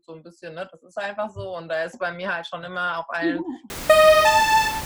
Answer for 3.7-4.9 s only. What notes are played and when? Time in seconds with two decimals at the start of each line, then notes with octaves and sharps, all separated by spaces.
3.90 D#5
4.25 A5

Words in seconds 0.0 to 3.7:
so ein bisschen, ne? das ist einfach so und da ist bei mir halt schon immer auf allen, in